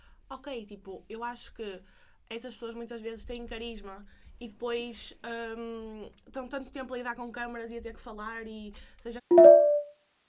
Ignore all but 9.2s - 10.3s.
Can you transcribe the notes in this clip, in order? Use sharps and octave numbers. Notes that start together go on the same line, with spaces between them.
F4
E5
D5